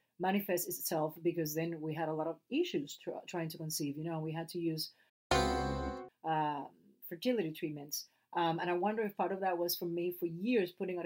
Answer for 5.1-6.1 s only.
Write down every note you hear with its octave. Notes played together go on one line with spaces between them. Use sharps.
C#2 B3 C4 F4 F#4 C5 F#5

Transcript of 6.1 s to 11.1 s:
uh, fertility treatments. Um, and I wonder if part of that was for me for years putting out